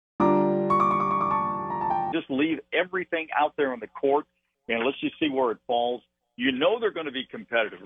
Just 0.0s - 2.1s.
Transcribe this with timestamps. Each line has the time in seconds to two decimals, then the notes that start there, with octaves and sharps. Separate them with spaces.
0.20 D3 G3 D4 F4 A#5 D6
0.70 C#6
0.80 D6
0.91 C#6
1.00 D6
1.11 C#6
1.21 D6
1.31 A5 C#6
1.70 A#5
1.81 A5
1.90 G5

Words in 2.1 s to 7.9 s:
Just leave everything out there on the court, and let's just see where it falls. You know they're going to be competitive.